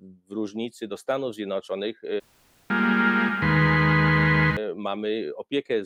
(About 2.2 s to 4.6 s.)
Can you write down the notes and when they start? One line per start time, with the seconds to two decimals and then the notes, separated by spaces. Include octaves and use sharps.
2.70 G3 G#3 A#3 F4
3.42 D#2 D#3 G#3 B4 C6